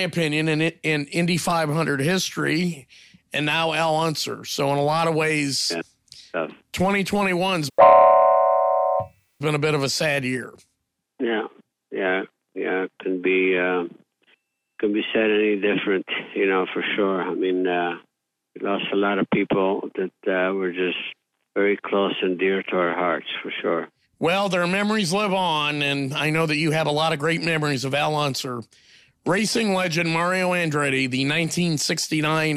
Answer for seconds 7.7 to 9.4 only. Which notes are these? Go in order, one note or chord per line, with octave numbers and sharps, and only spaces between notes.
C#5 D5 E5 F#5 A#5 C6